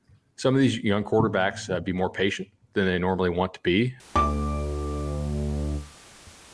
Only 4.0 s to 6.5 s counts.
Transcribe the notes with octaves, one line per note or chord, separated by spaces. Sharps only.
D2 D6